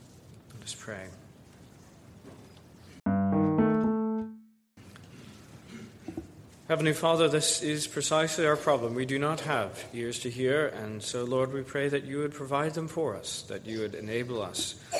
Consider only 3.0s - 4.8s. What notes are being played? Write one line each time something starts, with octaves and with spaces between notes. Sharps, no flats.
G2
D#3
A3
A3